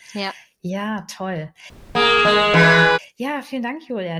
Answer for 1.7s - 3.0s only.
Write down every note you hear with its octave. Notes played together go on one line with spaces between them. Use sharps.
A#3 G#4
G#3
E3 B4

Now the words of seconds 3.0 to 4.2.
Ja, vielen Dank, Julia.